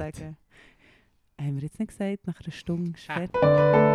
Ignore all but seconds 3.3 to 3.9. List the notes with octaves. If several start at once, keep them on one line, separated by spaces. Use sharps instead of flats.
B4
D3 D5
B4
A3 A4